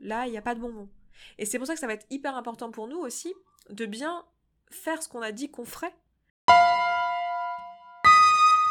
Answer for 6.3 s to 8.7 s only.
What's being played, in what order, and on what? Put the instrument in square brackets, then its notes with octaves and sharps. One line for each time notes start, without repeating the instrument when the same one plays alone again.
[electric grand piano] F5 B5
[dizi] D#6 [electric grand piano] B6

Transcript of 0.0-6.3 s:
Là il n'y a pas de bonbons. Et c'est pour ça que ça va être hyper important pour nous aussi de bien faire ce qu'on a dit qu'on ferait